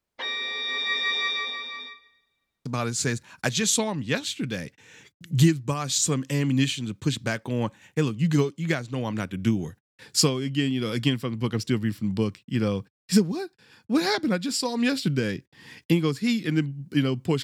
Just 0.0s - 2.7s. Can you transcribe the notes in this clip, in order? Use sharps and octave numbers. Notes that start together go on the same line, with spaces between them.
D6 A#6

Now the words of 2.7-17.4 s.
about it, says, I just saw him yesterday, gives Bosch some ammunition to push back on. Hey, look, you go, you guys know I'm not the doer. So again, you know, again from the book, I'm still reading from the book, you know. He said, What? What happened? I just saw him yesterday. And he goes, He, and then, you know, push